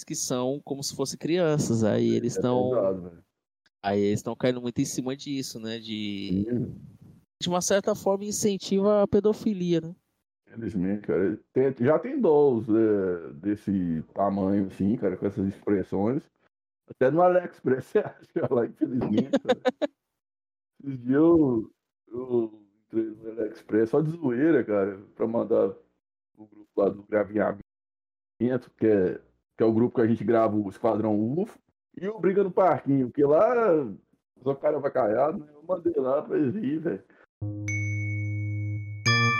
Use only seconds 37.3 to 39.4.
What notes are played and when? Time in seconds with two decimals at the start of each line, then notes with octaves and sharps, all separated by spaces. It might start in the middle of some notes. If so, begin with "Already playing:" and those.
37.42 G#2
37.68 C#7
39.06 A#2 D6 A6 D7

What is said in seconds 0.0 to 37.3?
que são como se fossem crianças, aí é, eles estão é aí eles estão caindo muito em cima disso, né, de Sim. de uma certa forma incentiva a pedofilia, né? Infelizmente, cara. Tem, já tem dolls é, desse tamanho, assim, cara, com essas expressões. Até no AliExpress você acha lá, infelizmente, cara. Esses dias eu, eu entrei no AliExpress só de zoeira, cara, pra mandar o grupo lá do Gravinhamento, que é, que é o grupo que a gente grava o Esquadrão UFO, e o Briga no Parquinho, que lá o cara vai caiado, né? Eu mandei lá pra eles ir, velho.